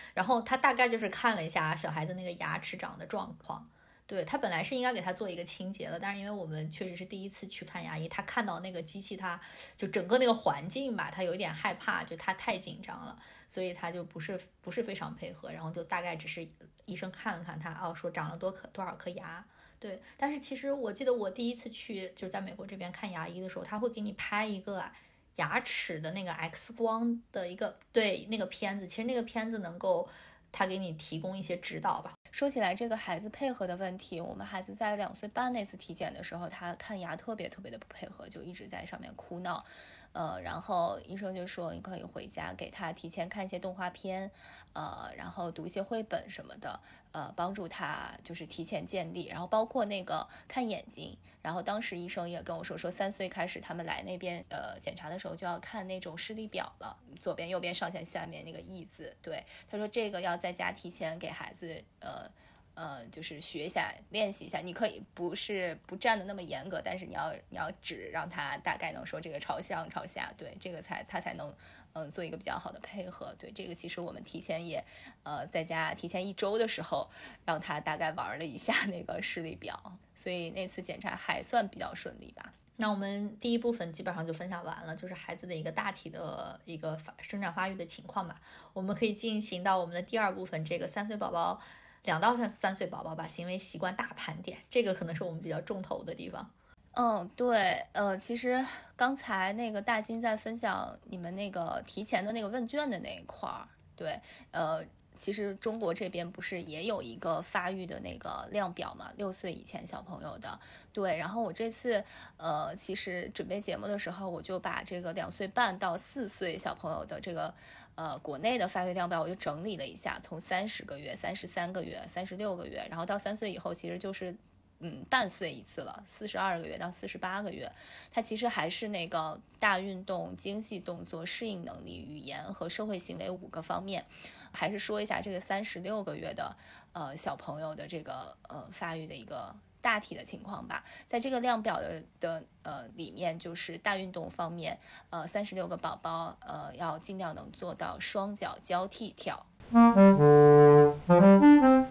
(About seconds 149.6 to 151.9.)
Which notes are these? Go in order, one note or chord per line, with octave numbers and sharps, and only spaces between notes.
A#3
G3
D3
F3
G3
D4
C4